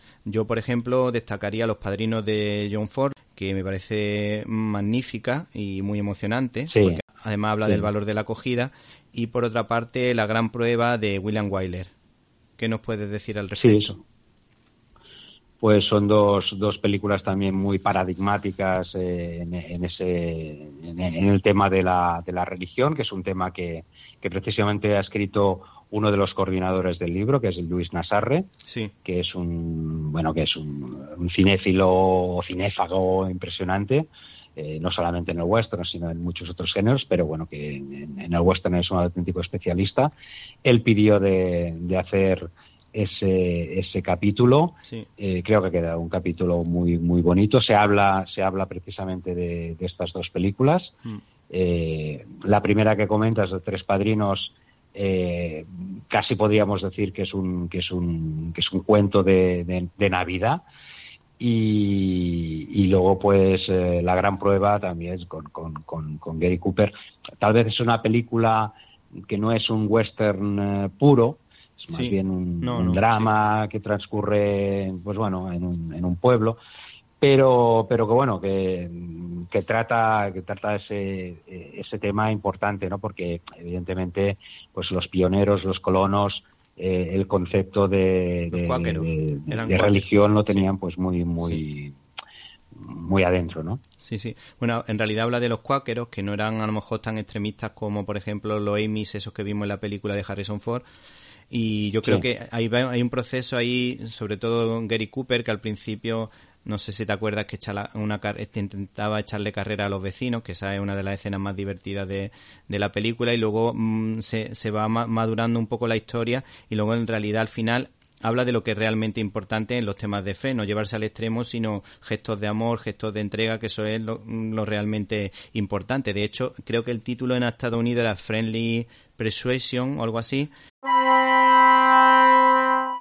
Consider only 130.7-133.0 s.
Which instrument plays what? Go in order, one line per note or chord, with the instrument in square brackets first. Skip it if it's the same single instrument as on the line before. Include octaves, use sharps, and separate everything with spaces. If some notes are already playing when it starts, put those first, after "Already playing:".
[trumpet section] C4 [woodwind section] B5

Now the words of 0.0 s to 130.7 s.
Yo, por ejemplo, destacaría a los padrinos de John Ford, que me parece magnífica y muy emocionante, porque además habla del valor de la acogida, y por otra parte la gran prueba de William Wyler. ¿Qué nos puedes decir al respecto? Sí. Pues son dos, dos películas también muy paradigmáticas eh, en, ese, en, el tema de la, de la religión, que es un tema que, que precisamente ha escrito uno de los coordinadores del libro, que es Luis Nasarre, que es un bueno que es un, cinéfilo o cinéfago impresionante, eh, no solamente en el western, sino en muchos otros géneros, pero bueno, que en, el western es un auténtico especialista. Él pidió de, hacer ese, ese capítulo. Eh, creo que queda un capítulo muy muy bonito. Se habla se habla precisamente de, estas dos películas. Mm. Eh, la primera que comentas de Tres Padrinos eh, casi podríamos decir que es un que es un que es un cuento de, de, Navidad y, y, luego pues eh, la gran prueba también con, con, con, Gary Cooper. Tal vez es una película que no es un western eh, puro es más bien un, drama que transcurre pues bueno en un, en un pueblo. Pero pero que bueno que, que trata que trata ese ese tema importante no porque evidentemente pues los pioneros los colonos eh, el concepto de, de, religión lo tenían pues muy muy muy adentro, ¿no? Sí, sí. Bueno, en realidad habla de los cuáqueros, que no eran a lo mejor tan extremistas como, por ejemplo, los Amy's, esos que vimos en la película de Harrison Ford. Y yo creo que hay, hay un proceso ahí, sobre todo Gary Cooper, que al principio no sé si te acuerdas que una, este, intentaba echarle carrera a los vecinos, que esa es una de las escenas más divertidas de, de la película, y luego mm, se, se va madurando un poco la historia, y luego en realidad al final habla de lo que es realmente importante en los temas de fe, no llevarse al extremo, sino gestos de amor, gestos de entrega, que eso es lo, lo realmente importante. De hecho, creo que el título en Estados Unidos era Friendly Persuasion o algo así,